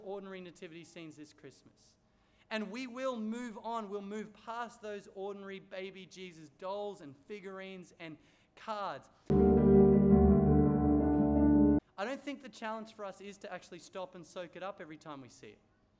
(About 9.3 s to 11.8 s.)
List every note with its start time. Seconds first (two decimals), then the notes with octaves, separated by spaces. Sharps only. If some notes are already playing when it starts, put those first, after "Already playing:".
Already playing: D2 D3 G3
9.39 A#3
9.57 G3
9.75 G3
9.92 G3
10.10 D2
10.29 D2
10.47 D3
10.64 D3
10.82 D3
11.00 D4
11.18 D2
11.36 D4
11.54 G#3